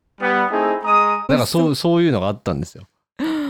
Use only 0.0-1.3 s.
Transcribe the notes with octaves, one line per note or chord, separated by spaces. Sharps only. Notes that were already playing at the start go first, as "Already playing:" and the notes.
G3 B3
A3 C4 D#4 E4 G#4
G#3 A#5 D#6